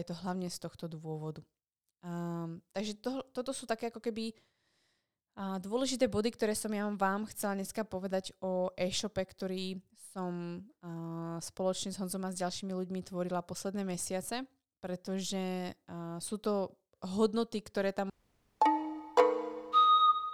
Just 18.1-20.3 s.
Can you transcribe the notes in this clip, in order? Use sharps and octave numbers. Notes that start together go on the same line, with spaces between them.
D#4 A5
D#3 A3 B4
D#6